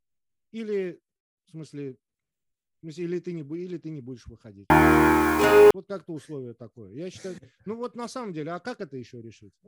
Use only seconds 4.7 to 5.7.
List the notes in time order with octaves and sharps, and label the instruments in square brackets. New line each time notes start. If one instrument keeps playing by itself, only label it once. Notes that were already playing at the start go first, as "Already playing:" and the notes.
Already playing: [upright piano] D#2 D#3 [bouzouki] A#3 F4 A#4
[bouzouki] G#3 C4 G#4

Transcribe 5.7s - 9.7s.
Вот как-то условие такое. Я считаю, ну вот на самом деле, а как это еще решить?